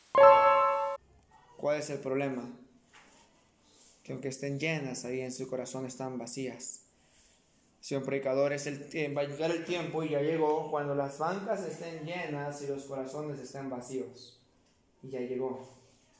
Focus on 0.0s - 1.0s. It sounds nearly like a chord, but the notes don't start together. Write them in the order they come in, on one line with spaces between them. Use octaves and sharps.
C6 C#5 A5 E6